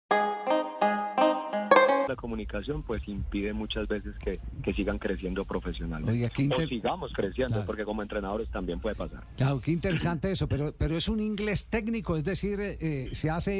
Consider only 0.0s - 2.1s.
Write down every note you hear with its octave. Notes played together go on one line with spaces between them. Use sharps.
G#3 G#4
C4 D#4
G#3 G#4
C4 D#4
G#3
C#5
C5
C#4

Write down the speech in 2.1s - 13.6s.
la comunicación pues impide muchas veces que, que sigan creciendo profesionalmente. Oiga, qué o sigamos creciendo, Claro. porque como entrenadores también puede pasar. Claro, qué interesante eso, pero, pero es un inglés técnico, es decir, eh, se hace